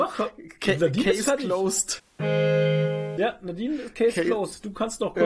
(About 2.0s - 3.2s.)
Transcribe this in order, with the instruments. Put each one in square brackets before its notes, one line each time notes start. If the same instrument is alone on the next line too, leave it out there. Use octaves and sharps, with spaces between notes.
[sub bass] D#3 [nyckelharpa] G#3 C5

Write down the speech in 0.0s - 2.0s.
Ca Nadine ist Case fertig. closed.